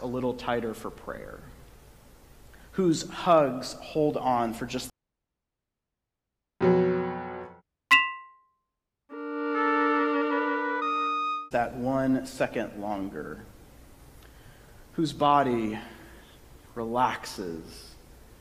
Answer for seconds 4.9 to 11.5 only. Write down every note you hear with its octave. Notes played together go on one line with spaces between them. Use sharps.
F2 B2 F#3
C6 B6 E7 F7
D4 A#4
A4
B4
D#6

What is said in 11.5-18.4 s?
that one second longer whose body relaxes